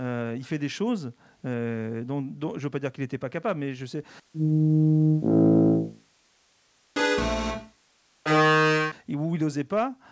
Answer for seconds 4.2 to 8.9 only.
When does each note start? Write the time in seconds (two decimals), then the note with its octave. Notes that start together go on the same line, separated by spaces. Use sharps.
4.35 D#3
5.22 A1
6.96 D4 G#4 B4
7.18 A#1 A3
8.26 D#3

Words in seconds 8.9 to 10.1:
où il n'osait pas.